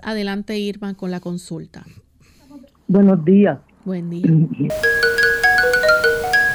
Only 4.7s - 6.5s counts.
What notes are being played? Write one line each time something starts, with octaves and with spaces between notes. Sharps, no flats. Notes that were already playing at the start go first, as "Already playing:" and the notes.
Already playing: D#5
A#4 G#6
A#4 F#6
G#6
A#4 F#6
F#5 G#6
F#6
B4
F#6
D#5
F6
A#4 F#6
F#5
G#6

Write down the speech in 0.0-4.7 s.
Adelante, Irma, con la consulta. Buenos días. Buen día.